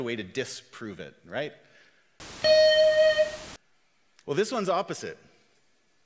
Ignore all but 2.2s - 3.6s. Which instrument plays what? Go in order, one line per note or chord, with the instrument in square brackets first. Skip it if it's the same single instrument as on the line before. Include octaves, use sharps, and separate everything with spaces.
[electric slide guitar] D#5